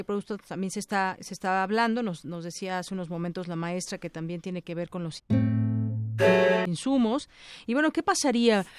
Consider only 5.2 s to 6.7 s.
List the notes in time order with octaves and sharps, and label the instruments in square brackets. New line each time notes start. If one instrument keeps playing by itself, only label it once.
[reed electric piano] A2 [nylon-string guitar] A3 C4
[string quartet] F#3 A3 [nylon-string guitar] G4 G#4 B4 [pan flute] C#5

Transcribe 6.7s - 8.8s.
insumos. Y bueno, ¿qué pasaría?